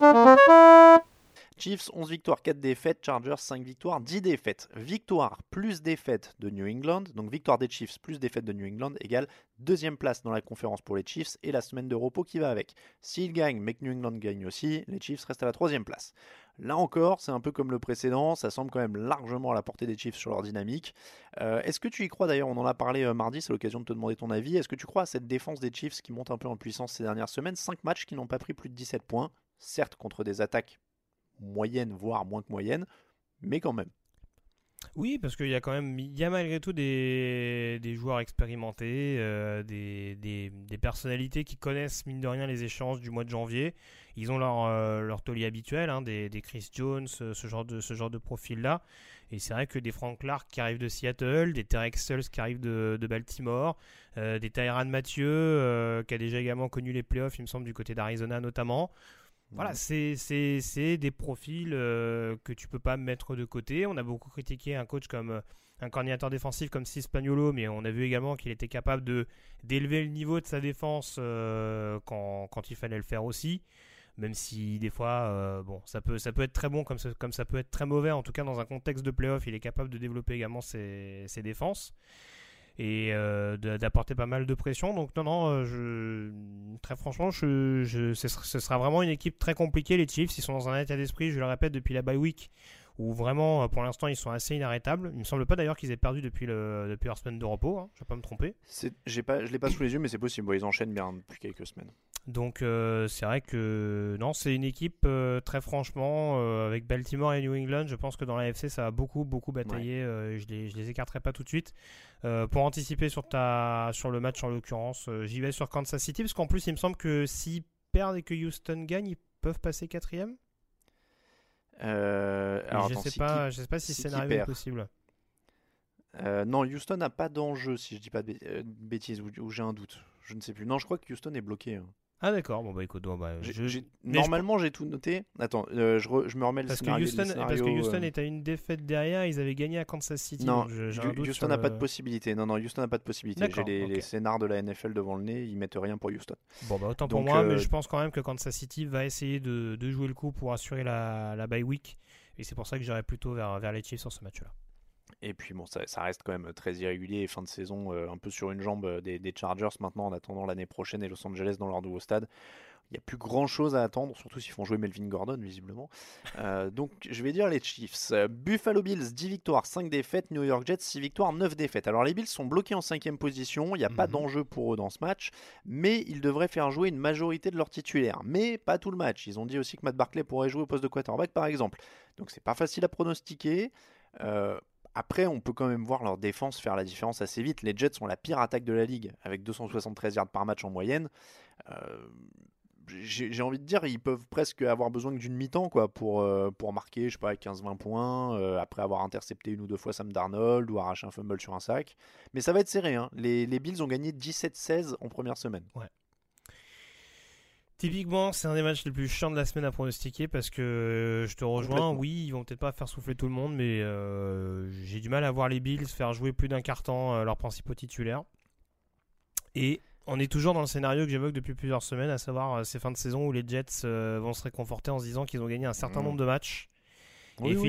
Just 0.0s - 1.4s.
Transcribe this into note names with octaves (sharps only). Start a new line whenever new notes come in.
D4
A#3
C4
C#5
E4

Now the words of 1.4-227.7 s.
Chiefs, 11 victoires, 4 défaites. Chargers, 5 victoires, 10 défaites. Victoire plus défaite de New England. Donc victoire des Chiefs plus défaite de New England égale deuxième place dans la conférence pour les Chiefs et la semaine de repos qui va avec. S'ils gagnent, mais que New England gagne aussi, les Chiefs restent à la troisième place. Là encore, c'est un peu comme le précédent, ça semble quand même largement à la portée des Chiefs sur leur dynamique. Euh, est-ce que tu y crois d'ailleurs On en a parlé euh, mardi, c'est l'occasion de te demander ton avis. Est-ce que tu crois à cette défense des Chiefs qui monte un peu en puissance ces dernières semaines? 5 matchs qui n'ont pas pris plus de 17 points, certes contre des attaques moyennes, voire moins que moyennes, mais quand même. Oui, parce qu'il y a quand même, il y a malgré tout des, des joueurs expérimentés, euh, des, des, des, personnalités qui connaissent mine de rien les échanges du mois de janvier. Ils ont leur, euh, leur taulier habituel, hein, des, des Chris Jones, euh, ce genre de, ce genre de profil-là. Et c'est vrai que des Frank Clark qui arrivent de Seattle, des Terry Sells qui arrivent de, de Baltimore, des Tyrann Mathieu qui a déjà également connu les playoffs, il me semble, du côté d'Arizona notamment. Voilà, c'est des profils euh, que tu peux pas mettre de côté. On a beaucoup critiqué un coach comme euh, un coordinateur défensif comme Spagnolo, mais on a vu également qu'il était capable de d'élever le niveau de sa défense euh, quand, quand, il fallait le faire aussi. Même si des fois, bon, ça peut, ça peut être très bon comme ça, comme ça peut être très mauvais. En tout cas, dans un contexte de playoff, il est capable de développer également ses, ses défenses et euh, d'apporter pas mal de pression. Donc non, non, euh, je, très franchement, ce, sera, vraiment une équipe très compliquée. Les Chiefs, ils sont dans un état d'esprit, je le répète, depuis la bye week, où vraiment, euh, pour l'instant, ils sont assez inarrêtables. Il me semble pas d'ailleurs qu'ils aient perdu depuis, depuis leur semaine de repos, hein, je vais pas me tromper. Pas, je l'ai pas sous les yeux, mais c'est possible, ils enchaînent bien depuis quelques semaines. Donc euh, c'est vrai que non, c'est une équipe euh, très franchement euh, avec Baltimore et New England. Je pense que dans la FC ça va beaucoup beaucoup batailler. euh, je les je les écarterai pas tout de suite. Pour anticiper sur ta sur le match en l'occurrence, j'y vais sur Kansas City parce qu'en plus il me semble que s'ils perdent et que Houston gagne, ils peuvent passer quatrième. Alors, je attends, sais si pas, qui- je sais pas si si scénario est possible. Non, Houston n'a pas d'enjeu, si je dis pas de bê- de bêtises, ou, ou j'ai un doute. Je ne sais plus. Non, je crois que Houston est bloqué. hein. Ah d'accord, bon bah écoute, bon, bah, J'ai- je- j'ai- mais je- Normalement, j'ai tout noté. Attends, euh, je, re- je me remets le parce que scénario. Houston, les parce que Houston euh, est à une défaite derrière, ils avaient gagné à Kansas City. Non, j'ai un doute Houston n'a le- pas de possibilité. Non, non, Houston n'a pas de possibilité. J'ai les, les scénars de la NFL devant le nez, ils mettent rien pour Houston. Bon bah autant pour moi, euh, mais je pense quand même que Kansas City va essayer de, de jouer le coup pour assurer la, la bye week. Et c'est pour ça que j'irai plutôt vers, vers les Chiefs sur ce match-là. Et puis bon, ça, ça reste quand même très irrégulier. Fin de saison, euh, un peu sur une jambe euh, des, des Chargers maintenant en attendant l'année prochaine et Los Angeles dans leur nouveau stade. Il n'y a plus grand chose à attendre, surtout s'ils font jouer Melvin Gordon, visiblement. Euh, donc je vais dire les Chiefs. Buffalo Bills, 10 victoires, 5 défaites. New York Jets, 6 victoires, 9 défaites. Alors les Bills sont bloqués en 5 position. Il n'y a pas Mhm. d'enjeu pour eux dans ce match. Mais ils devraient faire jouer une majorité de leurs titulaires. Mais pas tout le match. Ils ont dit aussi que Matt Barclay pourrait jouer au poste de quarterback, par exemple. Donc c'est pas facile à pronostiquer. Euh, après, on peut quand même voir leur défense faire la différence assez vite. Les Jets sont la pire attaque de la ligue, avec 273 yards par match en moyenne. Euh, j'ai envie de dire, ils peuvent presque avoir besoin d'une mi-temps quoi, pour, euh, pour marquer, je sais pas, 15-20 points, euh, après avoir intercepté une ou deux fois Sam Darnold ou arraché un fumble sur un sac. Mais ça va être serré. Hein. Les, les Bills ont gagné 17-16 en première semaine. Typiquement, c'est un des matchs les plus chiants de la semaine à pronostiquer parce que euh, je te rejoins. Oui, ils vont peut-être pas faire souffler tout le monde, mais euh, j'ai du mal à voir les Bills faire jouer plus d'un quart temps euh, leurs principaux titulaires. Et on est toujours dans le scénario que j'évoque depuis plusieurs semaines, à savoir ces fins de saison où les Jets vont se réconforter en se disant qu'ils ont gagné un certain Mhm. nombre de matchs. Oui, et oui.